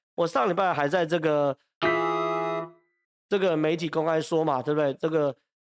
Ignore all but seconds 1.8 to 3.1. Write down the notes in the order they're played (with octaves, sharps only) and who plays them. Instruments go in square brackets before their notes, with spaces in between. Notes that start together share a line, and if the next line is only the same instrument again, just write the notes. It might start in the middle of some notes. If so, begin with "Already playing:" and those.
[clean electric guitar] E3 [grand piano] F4 B6 [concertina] G#4 E5 D#6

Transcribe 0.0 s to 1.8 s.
我上礼拜还在这个